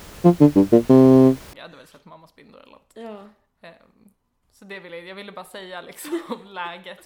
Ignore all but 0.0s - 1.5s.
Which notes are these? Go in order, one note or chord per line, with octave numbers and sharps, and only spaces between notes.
F3
D3
G2
A#2
C3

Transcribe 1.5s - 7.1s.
jag hade väl sett mammas bindor eller något. Ja. Eh, så det ville, jag ville bara säga liksom läget,